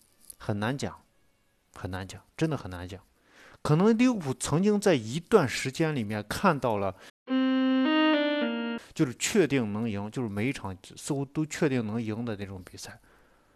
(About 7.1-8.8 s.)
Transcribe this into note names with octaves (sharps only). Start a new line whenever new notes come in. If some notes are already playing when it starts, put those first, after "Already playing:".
C4
D#4
D4
A#3